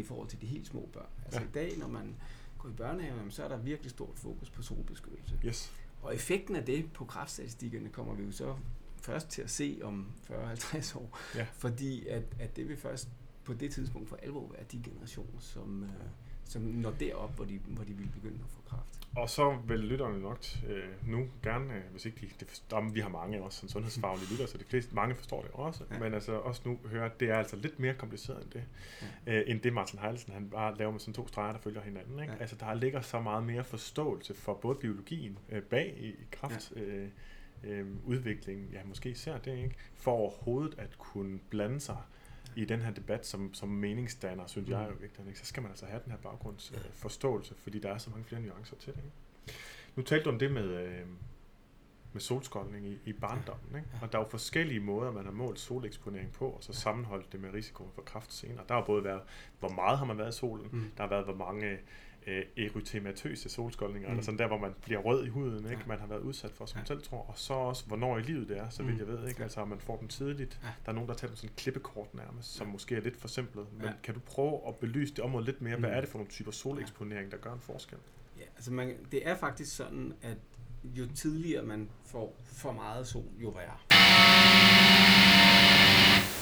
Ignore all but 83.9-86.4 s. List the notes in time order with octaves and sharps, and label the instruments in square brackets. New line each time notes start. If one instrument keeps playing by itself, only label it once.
[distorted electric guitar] G2 F#3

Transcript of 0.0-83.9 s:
forhold til de helt små børn. Altså ja. i dag, når man går i børnehave, så er der virkelig stort fokus på solbeskyttelse. Yes. Og effekten af det på kraftstatistikkerne kommer vi jo så først til at se om 40-50 år. Ja. Fordi at, at det vil først på det tidspunkt for alvor være de generationer, som, øh, som når derop, hvor de, hvor de vil begynde at få kraft. Og så vil lytterne nok øh, nu gerne, øh, hvis ikke de, det, der, vi har mange også sådan sundhedsfaglige lyttere, så de fleste, mange forstår det også, ja. men altså også nu høre, at det er altså lidt mere kompliceret end det, ja. øh, end det Martin Heilsen, han bare laver med sådan to streger, der følger hinanden. Ikke? Ja. Altså der ligger så meget mere forståelse for både biologien øh, bag i kraft, ja. øh, øh, udviklingen, ja måske især det, ikke? for overhovedet at kunne blande sig i den her debat som, som meningsdanner, synes mm. jeg er jo vigtigt, ikke? så skal man altså have den her baggrundsforståelse, øh, fordi der er så mange flere nuancer til det. Ikke? Nu talte du om det med, øh, med solskoldning i, i barndommen, ikke? og der er jo forskellige måder, man har målt soleksponering på, og så sammenholdt det med risikoen for kræft senere. Der har både været, hvor meget har man været i solen, mm. der har været, hvor mange øh, erytematøse solskoldninger, mm. eller sådan der, hvor man bliver rød i huden, ikke? Ja. man har været udsat for, som ja. man selv tror, og så også, hvornår i livet det er, så vidt mm. jeg ved, ikke? altså man får dem tidligt. Ja. Der er nogen, der tager dem sådan klippekort nærmest, som ja. måske er lidt for simpelt, men ja. kan du prøve at belyse det område lidt mere? Mm. Hvad er det for nogle typer soleksponering, der gør en forskel? Ja, altså man, det er faktisk sådan, at jo tidligere man får for meget sol, jo værre.